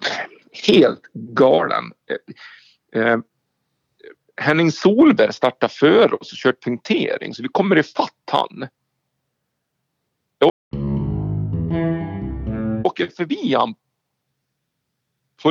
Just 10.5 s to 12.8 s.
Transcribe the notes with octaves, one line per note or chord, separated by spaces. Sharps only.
C#2
G#1
E2
E3
G2
C2
A2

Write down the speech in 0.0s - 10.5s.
helt galen. Eh, Henning Solberg startar före oss och kört punktering så vi kommer ifatt han. Jag